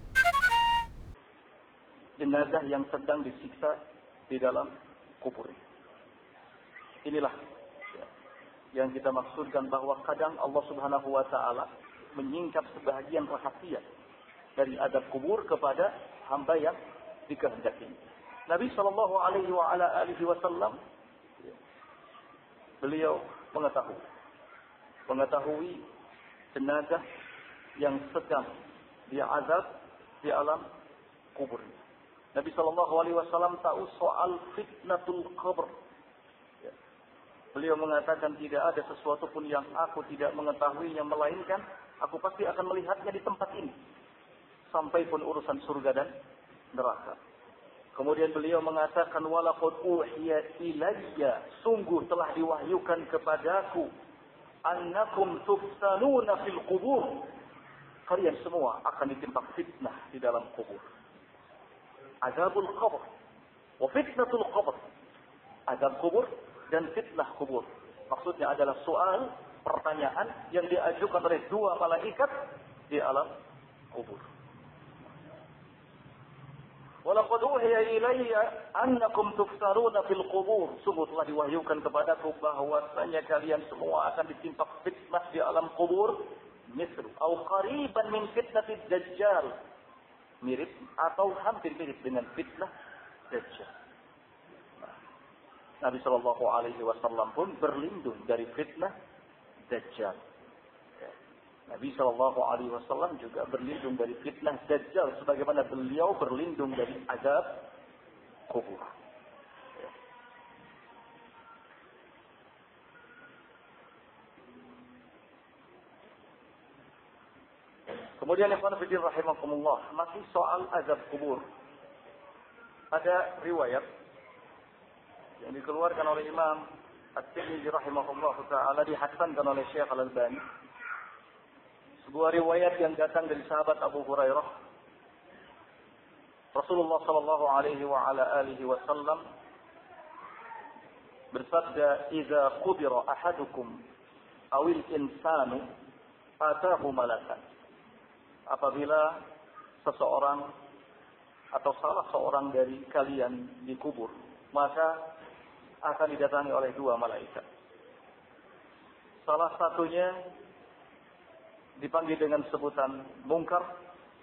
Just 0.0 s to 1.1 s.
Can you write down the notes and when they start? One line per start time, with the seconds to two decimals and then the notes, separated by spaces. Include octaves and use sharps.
0.16 G6
0.24 F5
0.33 C#6
0.42 F#6
0.50 A#5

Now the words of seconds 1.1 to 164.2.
jenazah yang sedang disiksa di dalam kubur. Inilah ya, yang kita maksudkan bahwa kadang Allah Subhanahu wa taala menyingkap sebahagian rahasia dari adab kubur kepada hamba yang dikehendaki. Nabi Shallallahu alaihi wasallam beliau mengetahui mengetahui jenazah yang sedang dia azab di alam kubur. Nabi Shallallahu Alaihi Wasallam tahu soal fitnatul kubur. Ya. Beliau mengatakan tidak ada sesuatu pun yang aku tidak mengetahuinya melainkan aku pasti akan melihatnya di tempat ini. Sampai pun urusan surga dan neraka. Kemudian beliau mengatakan walaqad uhiya ilayya sungguh telah diwahyukan kepadaku annakum tuftanuna fil qubur. Kalian semua akan ditimpa fitnah di dalam kubur. Azabul qabr wa fitnatul qabr. Azab kubur dan fitnah kubur. Maksudnya adalah soal pertanyaan yang diajukan oleh dua malaikat di alam kubur Walaqad uhiya ilayya annakum tuftaruna fil qubur. Sungguh telah diwahyukan kepadaku bahwasanya kalian semua akan ditimpa fitnah di alam kubur. Misru. Atau qariban min fitnatid dajjal. Mirip atau hampir mirip dengan fitnah dajjal. Nah, Nabi Shallallahu Alaihi Wasallam pun berlindung dari fitnah dajjal. Nabi Shallallahu Alaihi Wasallam juga berlindung dari fitnah Dajjal, sebagaimana beliau berlindung dari azab kubur. Kemudian Ikhwan Fidin Rahimahumullah masih soal azab kubur. Ada riwayat yang dikeluarkan oleh Imam At-Tirmidzi rahimahullah taala dihasankan oleh Syekh Al-Albani sebuah riwayat yang datang dari sahabat Abu Hurairah. Rasulullah sallallahu alaihi wa ala alihi wasallam bersabda, "Idza qubira ahadukum awil insanu atahu malakan." Apabila seseorang atau salah seorang dari kalian dikubur, maka akan didatangi oleh dua malaikat. Salah satunya dipanggil dengan sebutan mungkar,